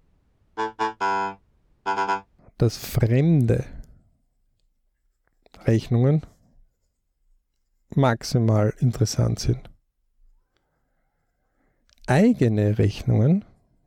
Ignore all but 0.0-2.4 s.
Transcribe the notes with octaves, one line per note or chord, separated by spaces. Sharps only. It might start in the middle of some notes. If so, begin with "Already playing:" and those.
A2
A2
G2
G2
G2
G2